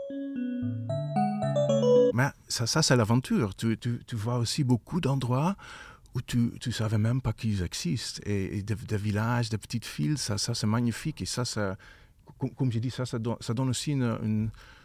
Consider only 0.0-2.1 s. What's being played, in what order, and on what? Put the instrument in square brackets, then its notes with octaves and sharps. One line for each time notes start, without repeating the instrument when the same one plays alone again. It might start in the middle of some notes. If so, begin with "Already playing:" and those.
Already playing: [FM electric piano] C#5
C#4
B3
A2
D3 E5
G#3 F#5
C#3 E5
D5
A3 C#5
B4
C#4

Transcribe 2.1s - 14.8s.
Mais ça, ça c'est l'aventure. Tu, tu, tu vois aussi beaucoup d'endroits où tu ne savais même pas qu'ils existent. Et, et des, des, villages, des petites villes, ça, ça c'est magnifique. Et ça, ça comme, comme j'ai dit, ça, ça donne, ça donne aussi une,